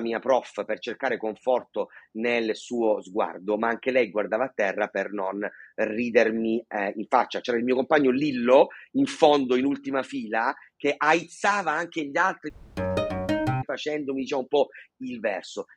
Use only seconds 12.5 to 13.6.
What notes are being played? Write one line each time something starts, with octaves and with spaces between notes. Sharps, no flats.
F#2
D#5
F#2
D#4
C3